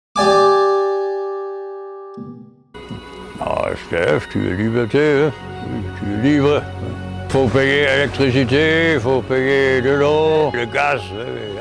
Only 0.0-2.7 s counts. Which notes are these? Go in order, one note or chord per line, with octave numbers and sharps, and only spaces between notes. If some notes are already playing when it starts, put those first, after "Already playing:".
G4 D5 G#5 D6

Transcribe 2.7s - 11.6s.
Ah, SDF, tu es liberté, hein. Tu es libre. faut payer l'électricité, faut payer de l'eau, le gaz, euh,